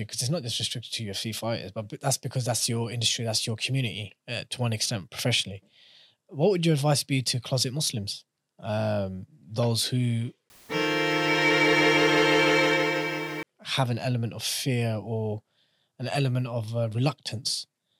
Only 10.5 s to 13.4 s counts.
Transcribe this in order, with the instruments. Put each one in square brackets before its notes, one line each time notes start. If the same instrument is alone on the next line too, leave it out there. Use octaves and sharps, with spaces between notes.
[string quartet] D#3 F4 A4 A#4 C5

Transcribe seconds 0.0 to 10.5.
Because it's not just restricted to UFC fighters, but that's because that's your industry, that's your community uh, to one extent professionally. What would your advice be to closet Muslims, um, those who